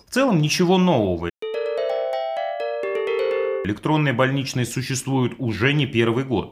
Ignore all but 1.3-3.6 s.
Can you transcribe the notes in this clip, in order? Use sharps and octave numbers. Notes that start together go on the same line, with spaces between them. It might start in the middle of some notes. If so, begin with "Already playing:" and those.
A4
A#4 D5
A#4 D5
C5 E5
E5 G5
E5 G5
D5 F5
A#4 D5
G4
A4
G4 A#4
A4 C5
G4